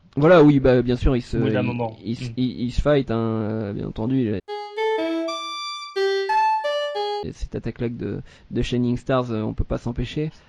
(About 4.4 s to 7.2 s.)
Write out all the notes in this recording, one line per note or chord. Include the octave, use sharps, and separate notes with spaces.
G#4
A4
E4
D6
G4
A5
D5
G#4